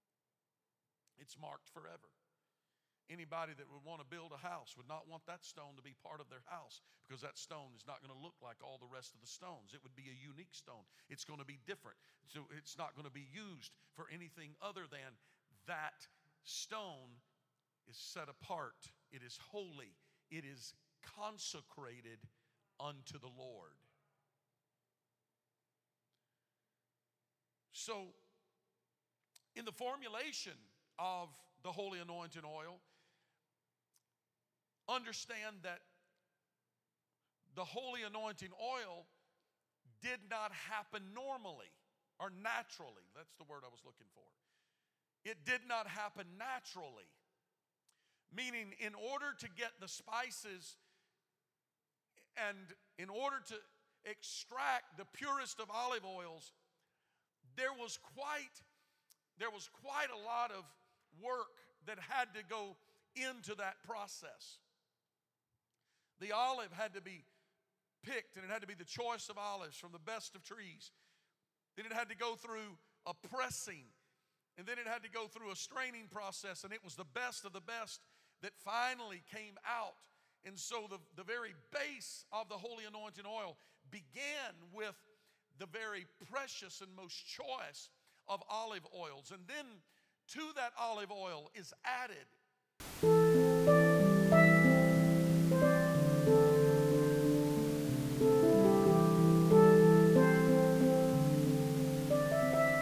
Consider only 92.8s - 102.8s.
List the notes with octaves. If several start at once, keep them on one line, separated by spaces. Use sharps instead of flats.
E3 A4
C4
E3 D5
G3
E3 E5
C4
E3
E3
C5
C4 D5
D3
C4 A4
C5
D3
D4 C5
D4
A3
C3
C4 A4
E4
G3
G4
E3 G4
E3
G3 A4
E3
C4 C5
C4
C4
D3
C4
C4
C4 D5
E5
C4
E5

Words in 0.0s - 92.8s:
It's marked forever. Anybody that would want to build a house would not want that stone to be part of their house because that stone is not going to look like all the rest of the stones. It would be a unique stone. It's going to be different. So it's not going to be used for anything other than that stone is set apart. It is holy. It is consecrated unto the Lord. So, in the formulation of the holy anointing oil, understand that the holy anointing oil did not happen normally or naturally. That's the word I was looking for. It did not happen naturally. Meaning, in order to get the spices and in order to extract the purest of olive oils, there was quite there was quite a lot of work that had to go into that process. The olive had to be picked, and it had to be the choice of olives from the best of trees. Then it had to go through a pressing, and then it had to go through a straining process, and it was the best of the best that finally came out. And so the, the very base of the holy anointing oil began with the very precious and most choice of olive oils. And then to that olive oil is added